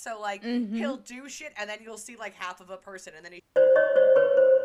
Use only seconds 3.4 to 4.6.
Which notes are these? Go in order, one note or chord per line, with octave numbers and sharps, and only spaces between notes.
C5 D5
C#5 D#5
C5 D5
B4 C#5
C5